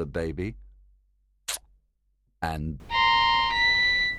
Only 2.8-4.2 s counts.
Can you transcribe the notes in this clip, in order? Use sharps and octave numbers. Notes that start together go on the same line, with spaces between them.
A#5 C6
B6